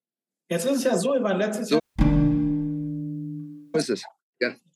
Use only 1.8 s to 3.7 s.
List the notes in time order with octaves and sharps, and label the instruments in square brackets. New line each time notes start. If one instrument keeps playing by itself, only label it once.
[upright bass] D#3 D4